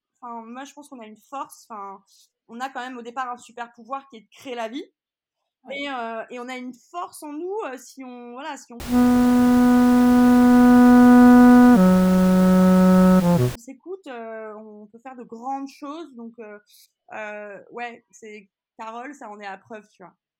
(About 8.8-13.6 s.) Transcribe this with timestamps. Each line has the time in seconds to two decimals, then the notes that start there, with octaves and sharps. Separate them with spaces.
8.85 B3
11.77 F#3
13.21 F3
13.38 B2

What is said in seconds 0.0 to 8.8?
Enfin, moi, je pense qu'on a une force. Enfin, on a quand même au départ un super pouvoir qui est de créer la vie. Et, euh, et, on a une force en nous euh, si on voilà si on